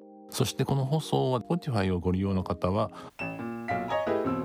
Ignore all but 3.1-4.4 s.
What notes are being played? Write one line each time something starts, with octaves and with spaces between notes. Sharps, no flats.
A1 E7
A#2
B1 A#2 F5 B6
C#5 D#5 G#5 A#5
A3 E4 G4 G#4 B4 D#5
E1 B2 C4 E6